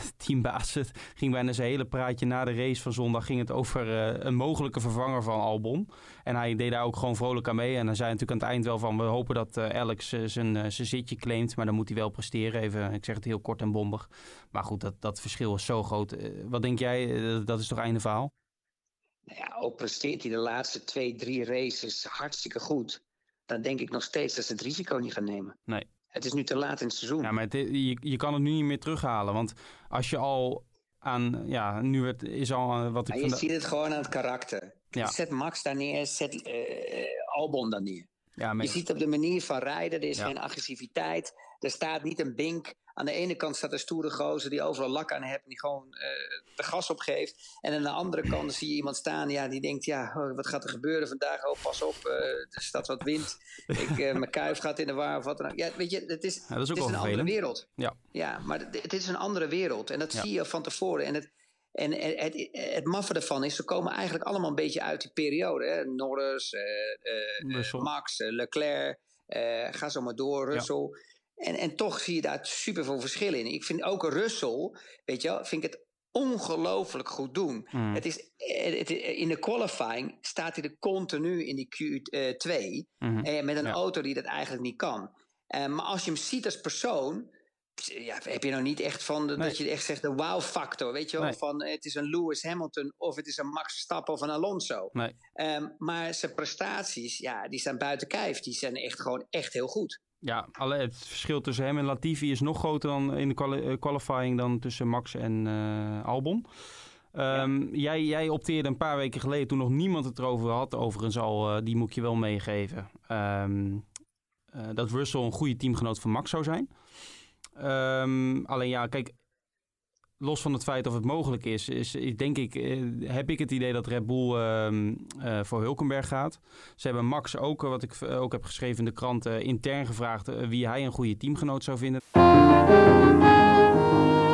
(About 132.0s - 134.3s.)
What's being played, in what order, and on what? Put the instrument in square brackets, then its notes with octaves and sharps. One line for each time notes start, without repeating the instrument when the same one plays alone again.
[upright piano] F2 [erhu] F4
[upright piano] D3
D4
[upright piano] G#3 [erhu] G4
[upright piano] F2
D3
[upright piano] G#1 [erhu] G#4
[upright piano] G#2
G#3
[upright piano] D#3 [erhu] A#4
[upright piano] G#1